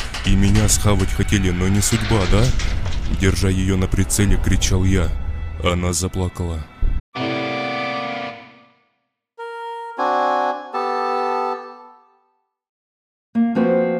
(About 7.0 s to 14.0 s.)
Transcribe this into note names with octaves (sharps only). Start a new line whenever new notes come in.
A2 C3 A#3 B3 D5 D6
A#4
C4 D4 F#4 G#5
B3 G4 A4 A5
A#3
F3 A#3 C4 F#4 B4 C5